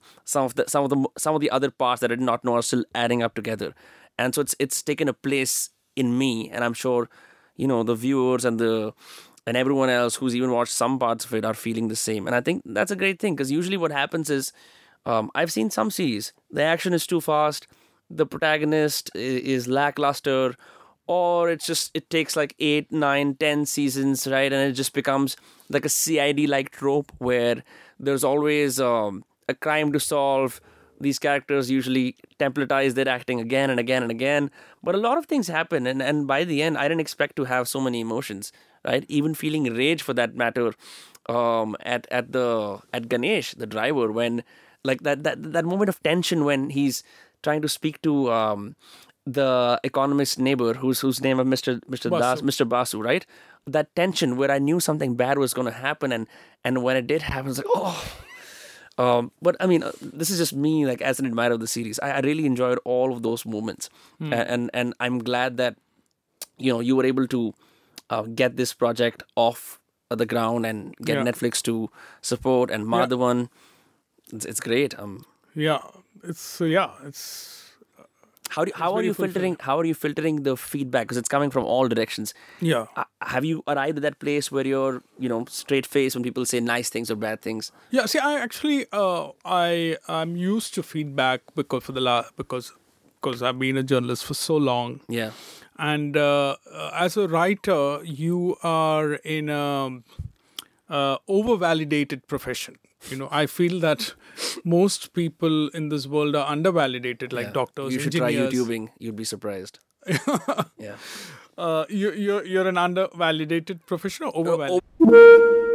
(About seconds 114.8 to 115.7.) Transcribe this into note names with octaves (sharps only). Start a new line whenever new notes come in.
E4
A3
A#4